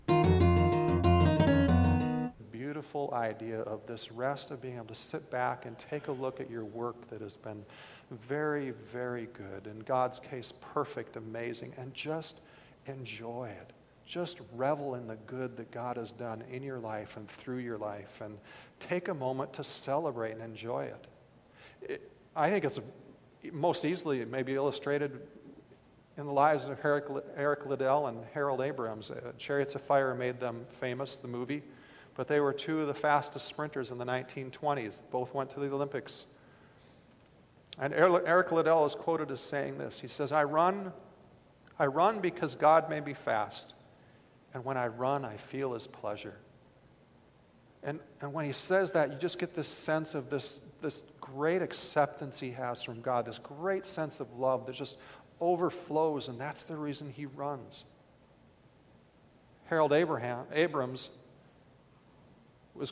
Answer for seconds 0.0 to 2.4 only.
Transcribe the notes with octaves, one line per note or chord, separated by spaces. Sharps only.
D#3 F4
F2 F#4
F2 F4
D#3
D#3
F2
F2 F4
D#3
D#4
D#3 D#4
F2 C#4
F2 B3
D#3
D#3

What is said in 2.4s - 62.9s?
beautiful idea of this rest of being able to sit back and take a look at your work that has been very, very good. In God's case, perfect, amazing, and just enjoy it. Just revel in the good that God has done in your life and through your life, and take a moment to celebrate and enjoy it. it I think it's most easily maybe illustrated in the lives of Eric Liddell and Harold Abrams. Uh, Chariots of Fire made them famous, the movie, but they were two of the fastest sprinters in the 1920s. Both went to the Olympics. And Eric Liddell is quoted as saying this. He says, I run, I run because God made me fast. And when I run, I feel his pleasure. And, and when he says that, you just get this sense of this, this great acceptance he has from God, this great sense of love that just overflows, and that's the reason he runs. Harold Abraham, Abrams was